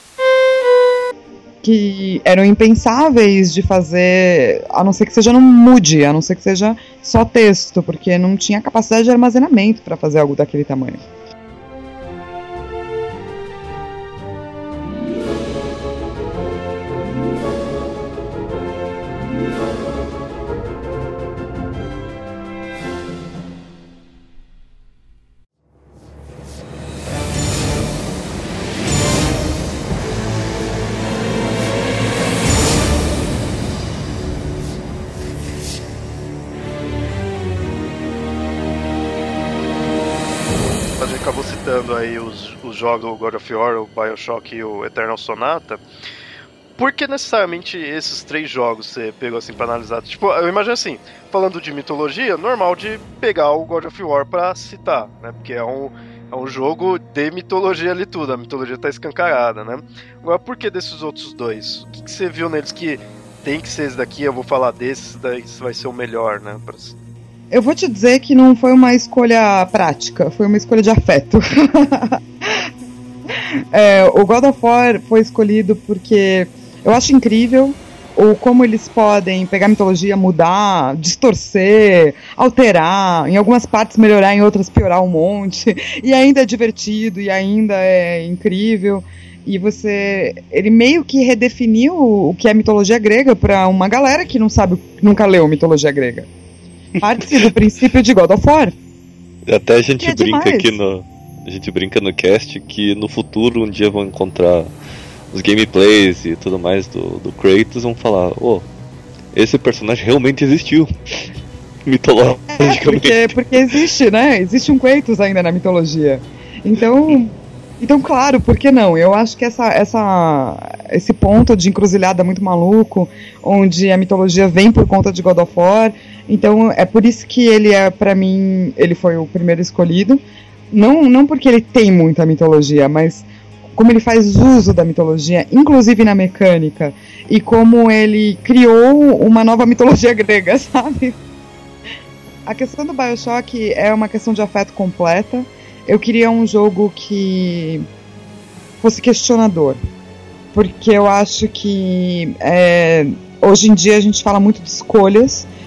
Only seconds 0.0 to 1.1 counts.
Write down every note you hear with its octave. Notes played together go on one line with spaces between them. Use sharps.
C5
B4